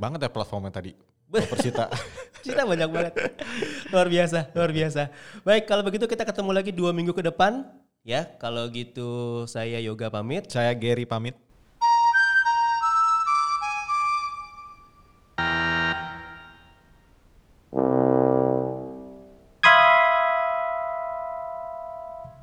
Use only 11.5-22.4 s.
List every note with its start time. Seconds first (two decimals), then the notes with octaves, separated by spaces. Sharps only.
11.81 A#5
12.13 G6
12.45 A#5
12.82 E6
13.26 D6
13.61 G#5
13.88 D6
15.38 E2 G5 A#5 F6
17.74 C2
19.63 E5 F5 B5 C6 D#6 G#6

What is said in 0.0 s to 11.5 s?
banget ya platformnya tadi. Persita. Kita banyak banget, luar biasa, luar biasa. Baik, kalau begitu kita ketemu lagi dua minggu ke depan, ya. Kalau gitu saya Yoga pamit. Saya Gary pamit.